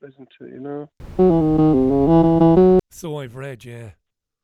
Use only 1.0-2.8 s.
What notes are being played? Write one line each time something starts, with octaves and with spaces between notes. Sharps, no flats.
F#3
E3
D#3
D#3
C3
C#3
E3
E3
E3
F#3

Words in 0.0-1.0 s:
isn't it? You know?